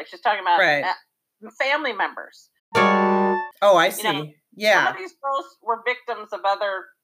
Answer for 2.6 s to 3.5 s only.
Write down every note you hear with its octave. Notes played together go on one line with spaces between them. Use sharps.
G3 G#3 F#4 A#4 C#5 D5 A5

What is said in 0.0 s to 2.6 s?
She's talking about Right. uh, family members.